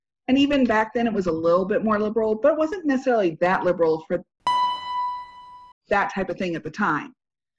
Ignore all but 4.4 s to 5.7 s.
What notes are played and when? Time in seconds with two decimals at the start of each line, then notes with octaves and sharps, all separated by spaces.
4.47 B5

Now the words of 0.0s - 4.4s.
And even back then, it was a little bit more liberal, but it wasn't necessarily that liberal for